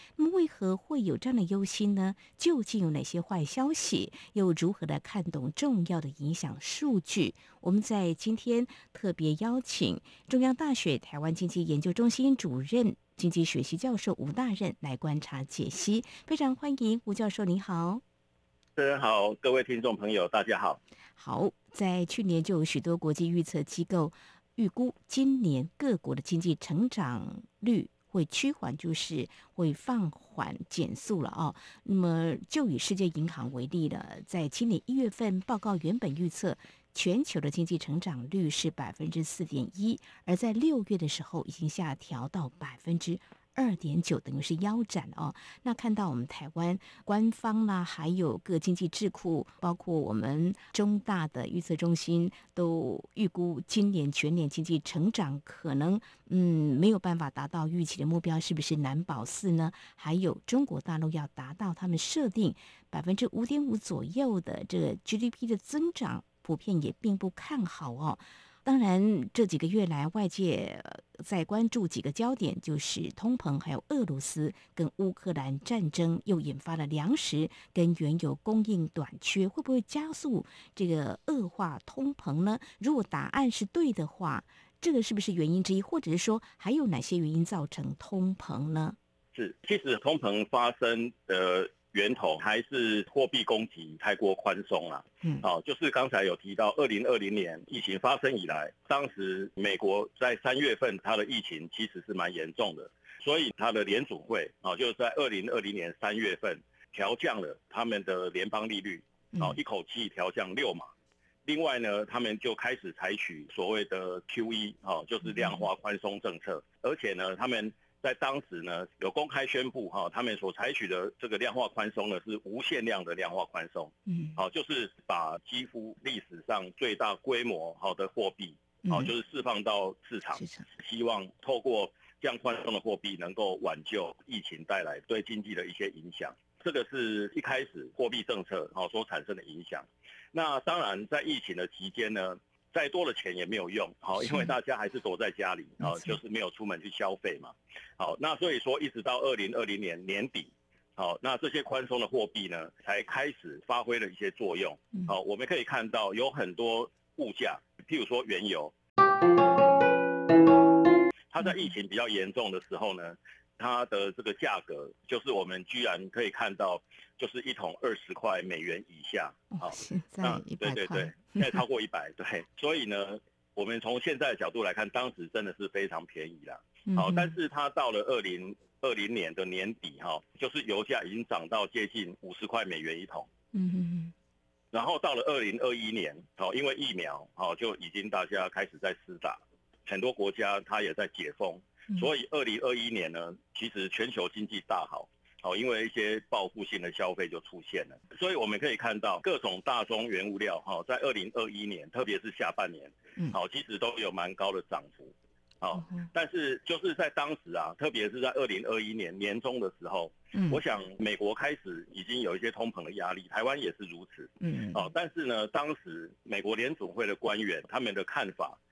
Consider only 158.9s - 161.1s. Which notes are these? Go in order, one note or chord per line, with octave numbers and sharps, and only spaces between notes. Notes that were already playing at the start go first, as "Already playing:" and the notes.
G4
F3
C#4
C#4
B4
E3
C#4
F4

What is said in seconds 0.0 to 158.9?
那么，为何会有这样的忧心呢？究竟有哪些坏消息？又如何来看懂重要的影响数据？我们在今天特别邀请中央大学台湾经济研究中心主任、经济学系教授吴大任来观察解析。非常欢迎吴教授，您好。大家好，各位听众朋友，大家好。好。在去年就有许多国际预测机构预估，今年各国的经济成长率会趋缓，就是会放缓减速了哦。那么就以世界银行为例了，在今年一月份报告原本预测全球的经济成长率是百分之四点一，而在六月的时候已经下调到百分之。二点九等于是腰斩哦。那看到我们台湾官方啦，还有各经济智库，包括我们中大的预测中心，都预估今年全年经济成长可能嗯没有办法达到预期的目标，是不是难保四呢？还有中国大陆要达到他们设定 百分之五点五左右的这个 GDP 的增长，普遍也并不看好哦。当然，这几个月来，外界在关注几个焦点，就是通膨，还有俄罗斯跟乌克兰战争，又引发了粮食跟原油供应短缺，会不会加速这个恶化通膨呢？如果答案是对的话，这个是不是原因之一，或者是说还有哪些原因造成通膨呢？是，其实通膨发生的。源头还是货币供给太过宽松了，嗯，好，就是刚才有提到，二零二零年疫情发生以来，当时美国在三月份它的疫情其实是蛮严重的，所以它的联储会啊，就是在二零二零年三月份调降了他们的联邦利率，啊，一口气调降六码。另外呢，他们就开始采取所谓的 QE，啊，就是量化宽松政策，而且呢，他们。在当时呢，有公开宣布哈，他们所采取的这个量化宽松呢，是无限量的量化宽松。嗯，好，就是把几乎历史上最大规模好的货币，好，就是释放到市场，希望透过这样宽松的货币，能够挽救疫情带来对经济的一些影响。这个是一开始货币政策好所产生的影响。那当然，在疫情的期间呢。再多的钱也没有用，好，因为大家还是躲在家里，啊，就是没有出门去消费嘛，好，那所以说一直到二零二零年年底，好，那这些宽松的货币呢，才开始发挥了一些作用，好，我们可以看到有很多物价，譬如说原油，